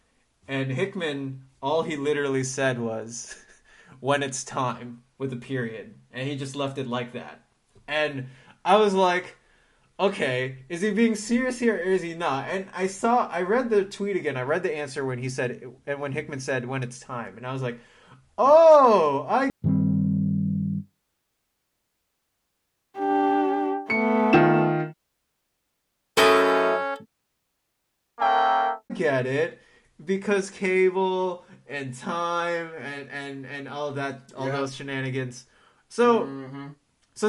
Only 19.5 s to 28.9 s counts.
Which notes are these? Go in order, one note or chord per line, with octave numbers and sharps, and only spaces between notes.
G2 D#3 G3 C4
D4 G4
A3 B3 C#7
D#3 F4 E7
F#2 A3 C#4 E4 A4 C#5 D#5
A#3 C#4 A4 A#4 E5 G5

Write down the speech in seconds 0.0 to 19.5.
And hickman all he literally said was when it's time with a period. And he just left it like that. And i was like okay is he being serious here or is he not? And i saw i read the tweet again. I read the answer when he said and when hickman said when it's time. And i was like oh i